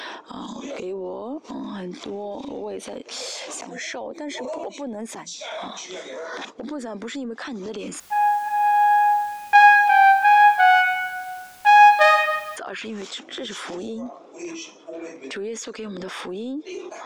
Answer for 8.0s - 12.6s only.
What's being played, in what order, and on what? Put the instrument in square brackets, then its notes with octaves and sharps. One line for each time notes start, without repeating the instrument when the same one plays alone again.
[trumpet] G#5
G#5
G#5
G5
G#5
F#5
G#5
D#5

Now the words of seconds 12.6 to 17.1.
而是因为这是福音。主耶稣给我们的福音